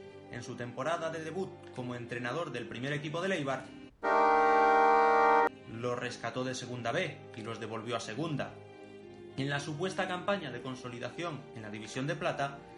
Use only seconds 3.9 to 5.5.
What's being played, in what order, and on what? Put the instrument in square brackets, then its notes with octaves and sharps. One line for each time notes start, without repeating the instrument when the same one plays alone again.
[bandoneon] A3 D4 D#4 G4 A#4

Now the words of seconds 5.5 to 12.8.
los rescató de Segunda B y los devolvió a Segunda. En la supuesta campaña de consolidación en la División de Plata,